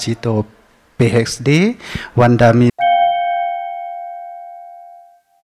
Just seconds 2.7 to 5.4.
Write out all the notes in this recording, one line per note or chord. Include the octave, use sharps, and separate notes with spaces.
F5 G5 G6 C#7 G7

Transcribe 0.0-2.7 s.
Cito PhD Wandami